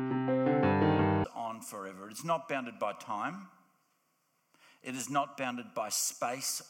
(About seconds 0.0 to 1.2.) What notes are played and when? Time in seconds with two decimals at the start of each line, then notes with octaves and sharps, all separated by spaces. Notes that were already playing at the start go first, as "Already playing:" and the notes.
Already playing: C3
0.11 C3
0.28 C4
0.46 D3
0.63 G2
0.81 D#3
0.99 G2